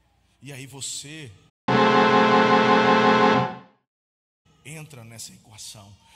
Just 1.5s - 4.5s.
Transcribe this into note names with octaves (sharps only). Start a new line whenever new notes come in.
C3 F#3 G#3 A3 C4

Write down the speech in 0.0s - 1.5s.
E aí você